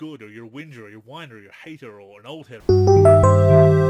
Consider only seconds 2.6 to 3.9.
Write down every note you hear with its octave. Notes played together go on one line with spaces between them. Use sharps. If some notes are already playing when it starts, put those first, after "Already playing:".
G2 F#4
G4
D#3
E5
G2 C5
D#3